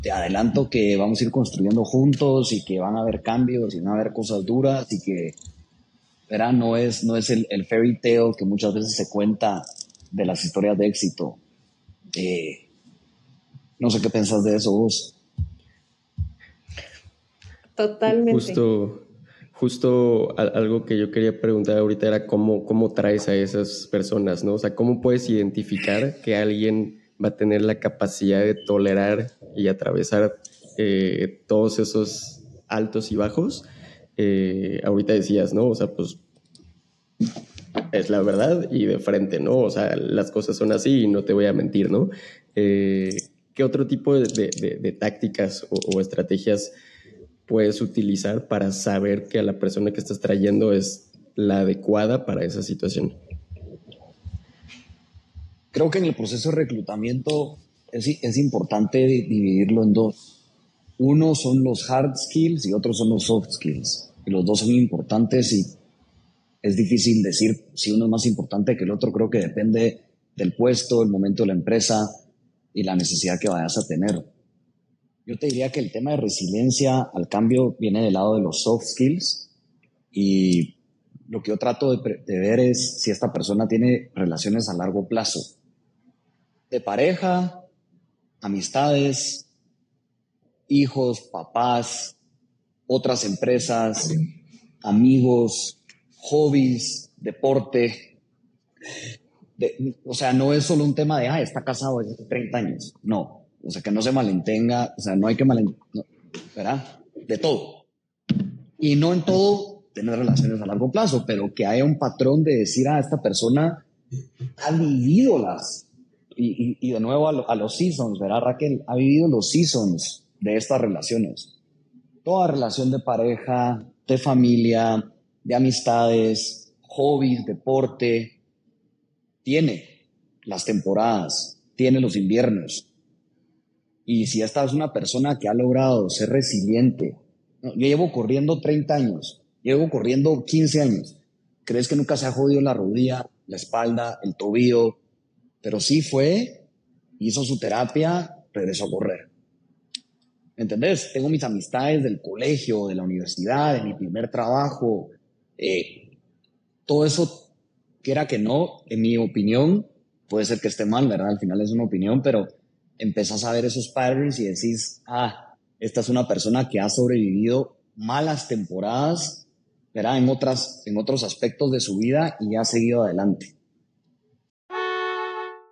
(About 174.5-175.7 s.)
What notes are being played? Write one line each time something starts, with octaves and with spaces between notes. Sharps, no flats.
F#4 A4